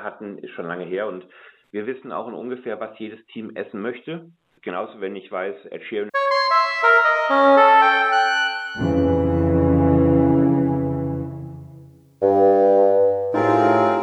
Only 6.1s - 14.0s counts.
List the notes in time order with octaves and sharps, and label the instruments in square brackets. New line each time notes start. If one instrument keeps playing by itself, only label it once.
[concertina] C#5
C6
E5
A#4
D#5
C#4
A4
G5
F#6
[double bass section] F2 C#3 E3
[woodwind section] G2
[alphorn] A2 [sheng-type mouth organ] C4 G#4 A#4 [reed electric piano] D#4 G4 [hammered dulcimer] F4